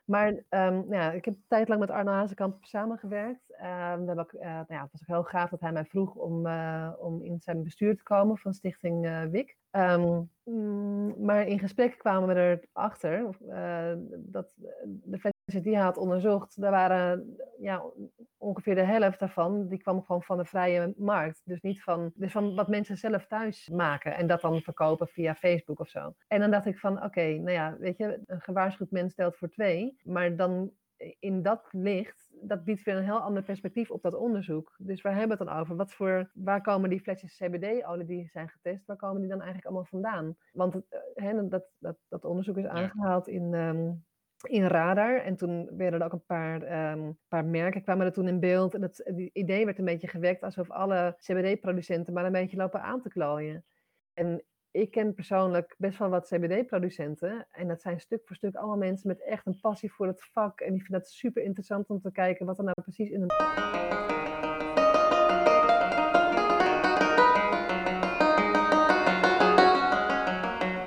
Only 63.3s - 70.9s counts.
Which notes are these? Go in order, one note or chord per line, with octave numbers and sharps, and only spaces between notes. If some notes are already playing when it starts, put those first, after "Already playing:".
Already playing: D#5
D#4
G#3
F3
G#3
D#3
D#3
D#3
D#3
C#4 D#5
F4 D#5
F4 D#5
F#3 F5
A#3 D#5
A#3
F5
F#3
F5
D#4
F4 F5
A#3 G#4
F4
F#4
D#3
D#4 F#4
G#4
D#4 A#4
D#4 B4
G#3
F4
F#3
F#3
F4
D#4
G#3
D#4
D#4
F4 F#4
F#3 F4
F4 F#4
F#3 G#4
C#4 F#4
C#4
G#3
C#4
F#3
A#3
F#3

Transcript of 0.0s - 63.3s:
Maar um, nou ja, ik heb een tijd lang met Arno Hazekamp samengewerkt. Um, uh, nou ja, het was ook heel gaaf dat hij mij vroeg om, uh, om in zijn bestuur te komen van Stichting uh, WIC. Um, maar in gesprek kwamen we erachter dat de flesjes die hij had onderzocht, daar waren ja, ongeveer de helft daarvan, die kwam gewoon van de vrije markt. Dus niet van, dus van wat mensen zelf thuis maken en dat dan verkopen via Facebook of zo. En dan dacht ik van, oké, nou ja, weet je, een gewaarschuwd mens stelt voor twee, maar dan in dat licht, dat biedt weer een heel ander perspectief op dat onderzoek. Dus waar hebben we het dan over? Wat voor, waar komen die flesjes CBD-olie die zijn getest, waar komen die dan eigenlijk allemaal vandaan? Want het, he, dat, dat, dat onderzoek is aangehaald in, um, in Radar. En toen werden er ook een paar, um, paar merken kwamen er toen in beeld. En het, idee werd een beetje gewekt alsof alle CBD-producenten maar een beetje lopen aan te klooien. En ik ken persoonlijk best wel wat CBD-producenten. En dat zijn stuk voor stuk allemaal mensen met echt een passie voor het vak. En die vinden het super interessant om te kijken wat er nou precies in een